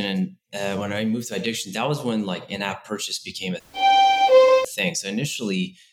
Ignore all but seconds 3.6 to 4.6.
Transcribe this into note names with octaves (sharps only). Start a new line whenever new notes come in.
G5
C5